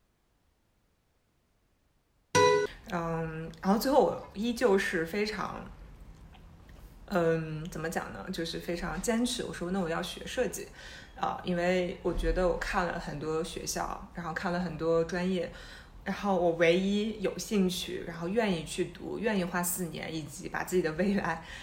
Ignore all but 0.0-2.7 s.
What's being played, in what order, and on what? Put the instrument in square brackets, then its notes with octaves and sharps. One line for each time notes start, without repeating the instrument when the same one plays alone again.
[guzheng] B4